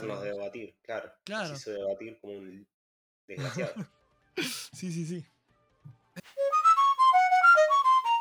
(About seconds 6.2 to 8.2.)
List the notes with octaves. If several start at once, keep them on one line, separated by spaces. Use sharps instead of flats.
C#5
D#6
E6
C#6
C6
F#5
F#5
F6
D#5
C#6
C6
A#5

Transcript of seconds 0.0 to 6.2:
Hacernos debatir, claro. Claro. Nos hizo debatir como un desgraciado. sí, sí, sí.